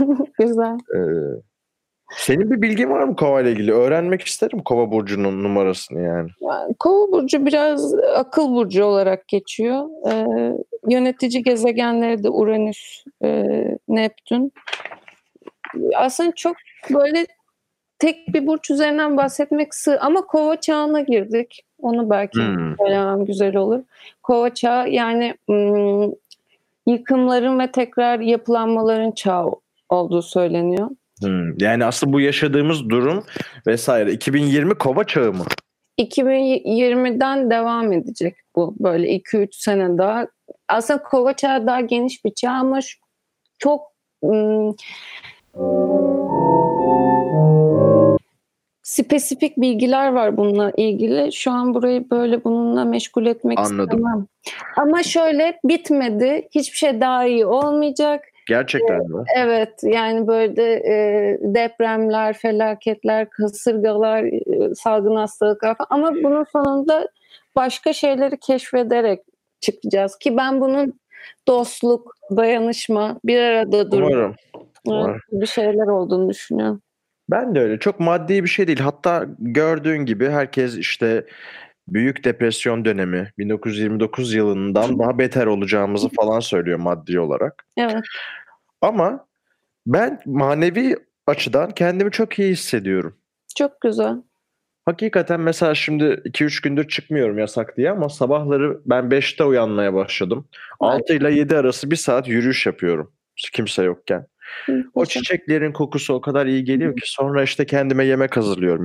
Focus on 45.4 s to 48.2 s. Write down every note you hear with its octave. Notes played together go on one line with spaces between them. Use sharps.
F#2 C4 D5
G3 C#4
F#1 C#3 E3 F3 A5 A#5
C#2 C3 F#4 C5 A5
D#3
A2 D#3 D4 G4 C5 C#5